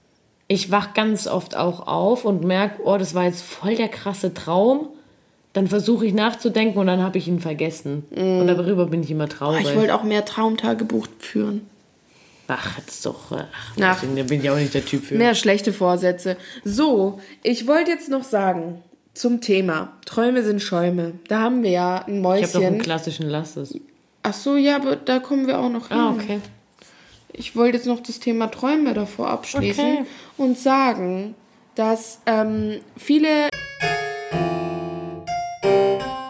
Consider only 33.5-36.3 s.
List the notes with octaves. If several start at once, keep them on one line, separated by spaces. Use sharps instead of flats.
C#5
G#4 A4 C#5 F5 F#5 G#5
F2 E3
F5
C3 G3 A#4
C4